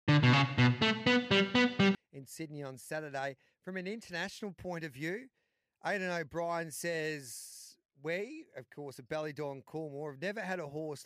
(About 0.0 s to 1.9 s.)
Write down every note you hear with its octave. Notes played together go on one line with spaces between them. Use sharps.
D3
B2
C#3
B2
A3
B3
G3
B3
G3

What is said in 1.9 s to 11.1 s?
in Sydney on Saturday. From an international point of view, Aidan O'Brien says we, of course, at Ballydoyle and Coolmore, have never had a horse